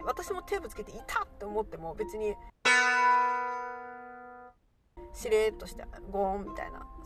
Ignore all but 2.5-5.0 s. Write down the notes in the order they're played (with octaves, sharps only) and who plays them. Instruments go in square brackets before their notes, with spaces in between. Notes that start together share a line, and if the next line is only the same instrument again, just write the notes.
[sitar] B3 A#4 E5